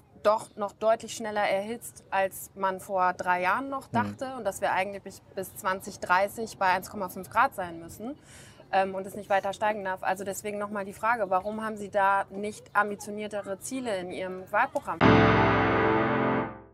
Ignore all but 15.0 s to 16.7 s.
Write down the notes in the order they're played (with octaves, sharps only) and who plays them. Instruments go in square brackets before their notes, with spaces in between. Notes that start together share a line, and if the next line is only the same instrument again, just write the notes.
[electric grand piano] C2 F2 A2 D3